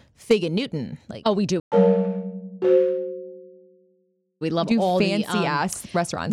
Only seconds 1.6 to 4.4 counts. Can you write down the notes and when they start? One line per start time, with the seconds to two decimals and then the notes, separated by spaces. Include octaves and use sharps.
1.72 F#3 G3 A#4 C#5 A5
2.62 F#4 C5